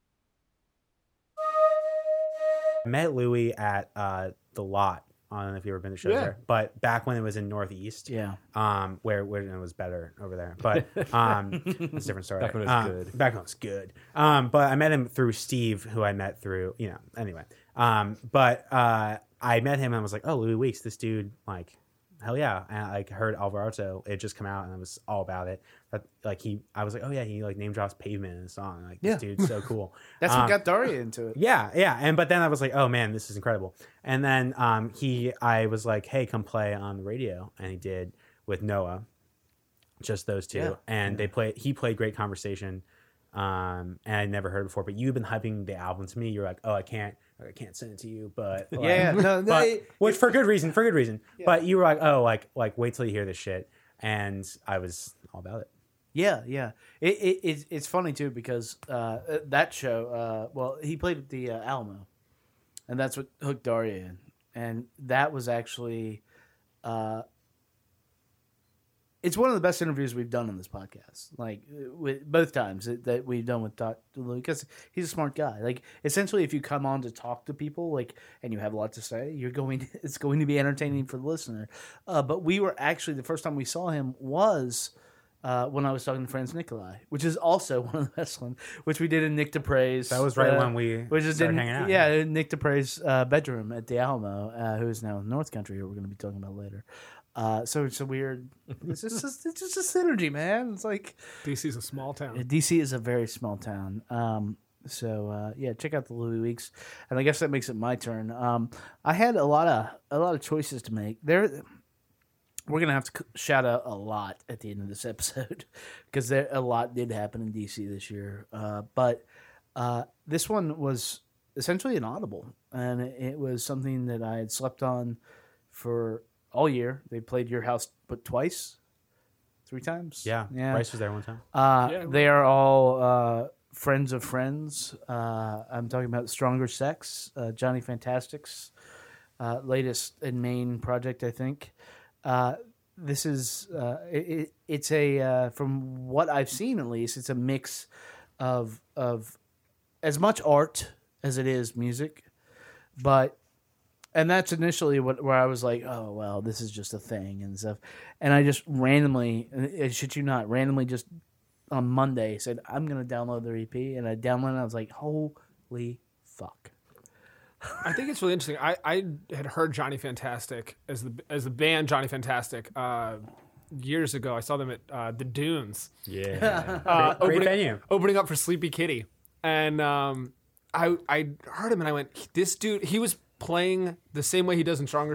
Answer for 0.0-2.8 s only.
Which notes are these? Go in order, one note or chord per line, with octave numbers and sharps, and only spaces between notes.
D#5 D#6
D#5
D#5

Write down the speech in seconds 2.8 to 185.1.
met Louis at uh, the lot. I don't know if you ever been to shows Yeah. there, but back when it was in Northeast, Yeah. um, where where it was better over there, but um, it's a different story. Back when it was Um, good. Back when it was good. Um, but I met him through Steve, who I met through you know. Anyway, um, but uh, I met him and was like, oh, Louis Weeks, this dude, like, hell yeah! And I like heard Alvarado, it just come out, and I was all about it. But like he, I was like, oh yeah, he like name drops pavement in the song. Like this Yeah. dude's so cool. That's Um, what got Daria into it. yeah, yeah. And but then I was like, oh man, this is incredible. And then um, he, I was like, hey, come play on the radio, and he did with Noah, just those two, Yeah. and they played. He played great conversation, um, and I'd never heard it before. But you've been hyping the album to me. You're like, oh, I can't, I can't send it to you, but like, Yeah, no, no, but, it- which for good reason, for good reason. But you were like, oh, like, like wait till you hear this shit, and I was all about it. Yeah, yeah. It, it it's it's funny too because uh, that show. Uh, well, he played at the uh, Alamo, and that's what hooked Daria in, and that was actually. It's one of the best interviews we've done on this podcast. Like uh, with both times that, we've done with Dr. Lou, because he's a smart guy. Like essentially, if you come on to talk to people, like and you have a lot to say, you're going. To, it's going to be entertaining for the listener. Uh, but we were actually the first time we saw him was uh, when I was talking to Franz Nicolay, which is also one of the best ones, which we did in Nick DePray's. That was right uh, when we which is in, hanging out. Yeah, Nick DePray's uh, bedroom at the Alamo, uh, who is now in North Country, who we're going to be talking about later. Uh, so it's a weird. It's just, it's just a synergy, man. It's like DC's a small town. DC is a very small town. Um, So uh, yeah, check out the Louis Weeks, and I guess that makes it my turn. Um, I had a lot of a lot of choices to make. There, we're gonna have to shout out a lot at the end of this episode because there a lot did happen in DC this year. Uh, but uh, this one was essentially an audible, and it, it was something that I had slept on for all year. They played your house, but twice, three times. Yeah, yeah. Bryce was there one time. Uh, Yeah. They are all uh, friends of friends. Uh, I'm talking about Stronger Sex, uh, Johnny Fantastic's uh, latest and main project, I think. Uh, this is uh, it, it, it's a uh, from what I've seen at least, it's a mix of of as much art as it is music, but and that's initially what where I was like, oh well, this is just a thing and stuff. And I just randomly, should you not, randomly just on Monday said I'm gonna download their EP, and I downloaded. it, and I was like, holy fuck. I think it's really interesting. I, I had heard Johnny Fantastic as the as the band Johnny Fantastic uh, years ago. I saw them at uh, the Dunes. Yeah, uh, great, great opening, venue. opening up for Sleepy Kitty, and um, I I heard him and I went, this dude. He was playing the same way he does in Stronger